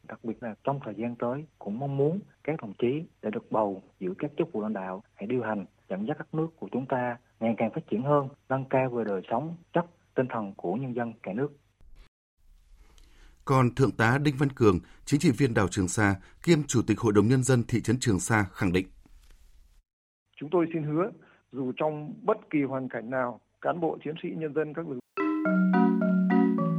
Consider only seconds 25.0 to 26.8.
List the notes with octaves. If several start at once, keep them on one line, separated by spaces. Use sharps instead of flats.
D#4 G4
F#3
A3 C#4 F#4
F#3
A3 C#4 F#4
E3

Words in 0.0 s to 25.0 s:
Đặc biệt là trong thời gian tới cũng mong muốn các đồng chí để được bầu giữ các chức vụ lãnh đạo hãy điều hành dẫn dắt đất nước của chúng ta ngày càng phát triển hơn, nâng cao về đời sống, chất tinh thần của nhân dân cả nước. Còn Thượng tá Đinh Văn Cường, chính trị viên đảo Trường Sa, kiêm Chủ tịch Hội đồng Nhân dân thị trấn Trường Sa khẳng định. Chúng tôi xin hứa, dù trong bất kỳ hoàn cảnh nào, cán bộ chiến sĩ nhân dân các lực